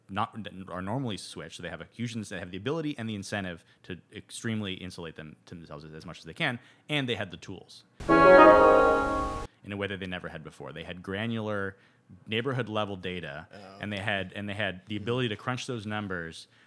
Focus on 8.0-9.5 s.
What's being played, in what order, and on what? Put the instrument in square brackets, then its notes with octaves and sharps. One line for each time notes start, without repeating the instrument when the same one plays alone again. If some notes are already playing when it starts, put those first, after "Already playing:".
[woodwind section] E2 C#4
F#3
D#4
G#2 C#4
D#3